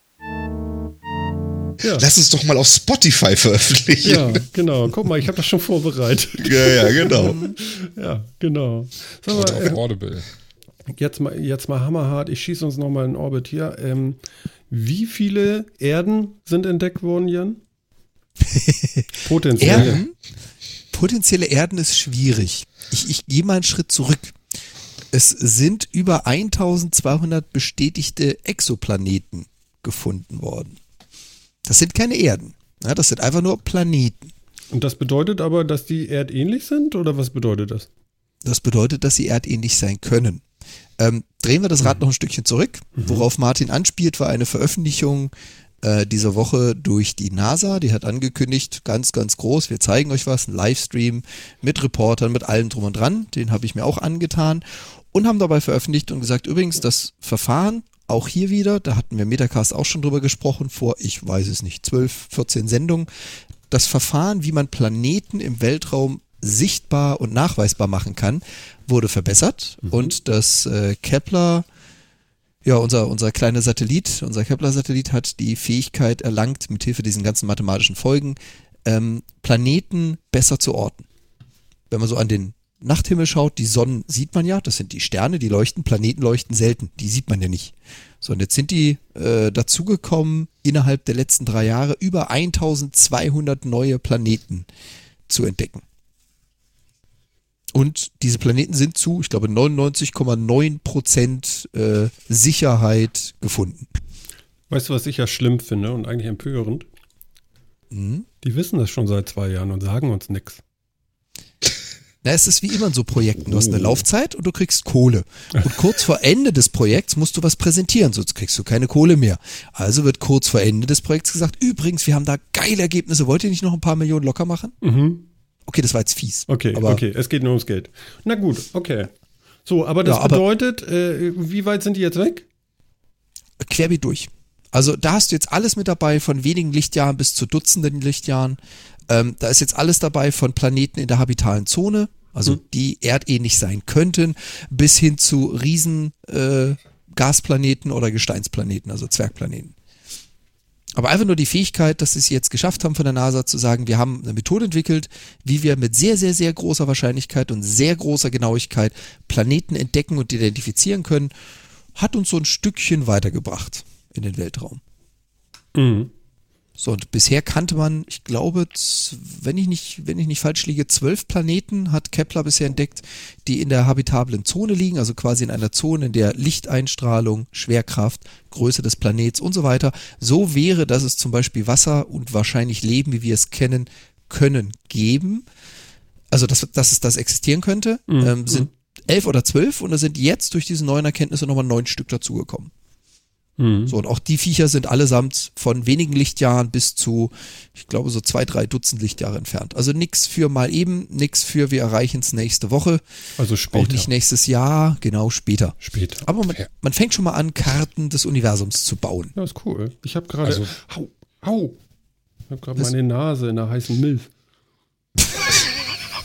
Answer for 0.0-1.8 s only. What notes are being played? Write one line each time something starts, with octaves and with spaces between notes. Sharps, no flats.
D#2 D#3 A3 A5
F2 D3 A3 A#5